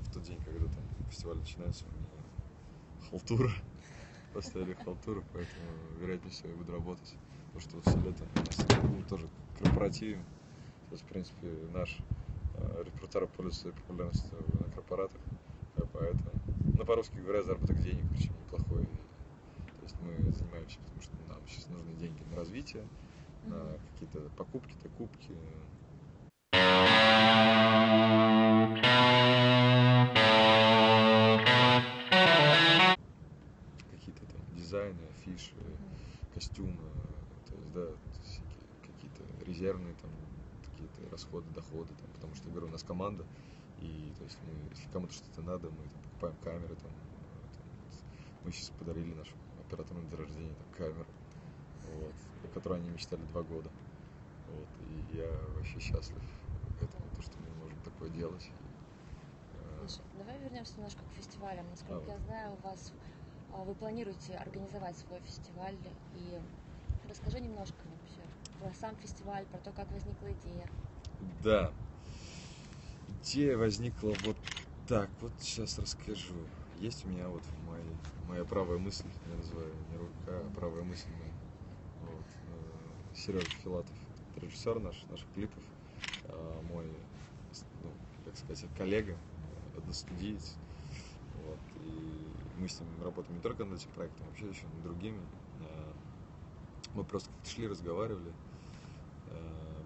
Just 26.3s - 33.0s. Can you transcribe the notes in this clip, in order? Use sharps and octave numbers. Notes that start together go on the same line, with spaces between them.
F#2
A2
B2
A2
B2
F#3
E3
D3
E3
F#3